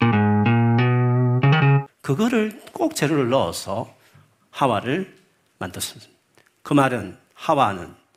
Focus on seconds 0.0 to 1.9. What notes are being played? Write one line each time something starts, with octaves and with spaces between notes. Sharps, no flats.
A#2
G#2
A#2
B2
C#3
D#3
C#3